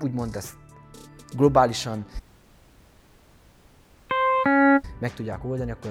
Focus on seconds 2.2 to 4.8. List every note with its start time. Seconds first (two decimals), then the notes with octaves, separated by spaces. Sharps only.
4.11 C5
4.46 C#4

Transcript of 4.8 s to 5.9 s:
meg tudják oldani, akkor